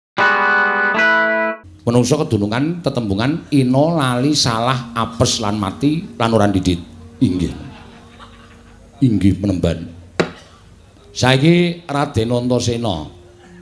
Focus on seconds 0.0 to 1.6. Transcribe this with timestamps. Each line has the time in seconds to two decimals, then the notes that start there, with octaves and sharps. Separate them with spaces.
0.18 G3 G#3 B3 F#4
0.94 A3 E4 B4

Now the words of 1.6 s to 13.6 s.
Menungsa kedunungan tetembungan ina lali salah apes lan mati lan ora didit. Inggih. Inggih penemban. Saiki Raden Antasena